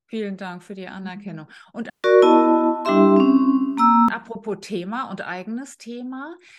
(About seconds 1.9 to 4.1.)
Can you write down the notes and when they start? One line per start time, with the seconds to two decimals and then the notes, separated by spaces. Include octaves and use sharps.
2.04 F#4 A#4 D5 C#6
2.22 B3 E4 D#5 A5
2.85 G3 D4 E4 G4 E5 C6
3.16 C4 C#4
3.77 A#3 A#5 E6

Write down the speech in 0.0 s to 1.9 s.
Vielen Dank für die Anerkennung. Und